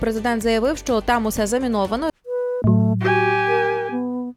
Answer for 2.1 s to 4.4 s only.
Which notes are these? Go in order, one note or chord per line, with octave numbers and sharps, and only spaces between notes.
B4
A2 F#3 A3
F#4 G4 G#5
A#4
B3